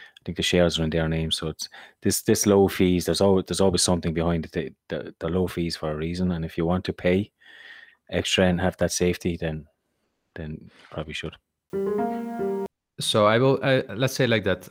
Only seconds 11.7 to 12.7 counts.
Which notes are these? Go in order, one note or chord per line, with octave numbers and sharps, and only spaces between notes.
G3
G#3
A#3
G3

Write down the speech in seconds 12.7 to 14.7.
So I will I, let's say like that.